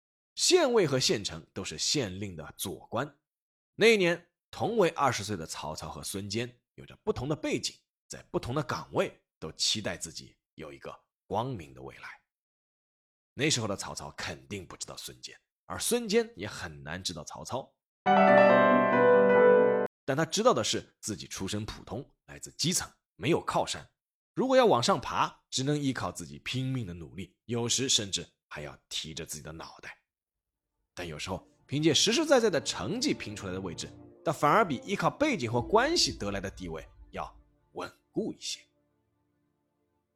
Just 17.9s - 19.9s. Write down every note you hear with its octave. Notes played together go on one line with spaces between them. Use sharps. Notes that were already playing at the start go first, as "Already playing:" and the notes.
G3 F#5
E5
B2 D5
E5
B2 C5
B2
B2 B4
G3
B4
G3 A4
B2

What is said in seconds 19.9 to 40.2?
但他知道的是，自己出身普通，来自基层，没有靠山。如果要往上爬，只能依靠自己拼命的努力，有时甚至还要提着自己的脑袋。但有时候，凭借实实在在的成绩拼出来的位置，但反而比依靠背景或关系得来的地位要稳固一些。